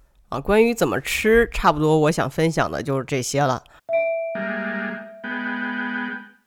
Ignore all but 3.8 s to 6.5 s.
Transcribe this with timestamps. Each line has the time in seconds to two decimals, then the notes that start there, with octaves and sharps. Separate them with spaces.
3.89 E5 D7
4.35 G3 G#3 A#3
5.24 G#3 B3 G5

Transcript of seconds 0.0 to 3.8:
啊。关于怎么吃，差不多我想分享的就是这些了。